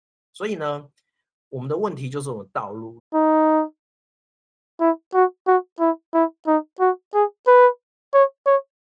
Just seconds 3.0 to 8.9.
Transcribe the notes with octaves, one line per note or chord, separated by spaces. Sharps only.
D#4
E4
F#4
F#4
E4
E4
D#4
F#4
G#4
B4
C#5
C#5